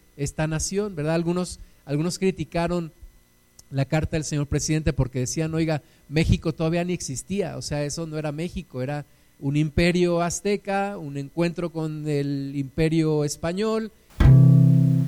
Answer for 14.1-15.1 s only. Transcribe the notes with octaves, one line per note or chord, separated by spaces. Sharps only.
C3 E3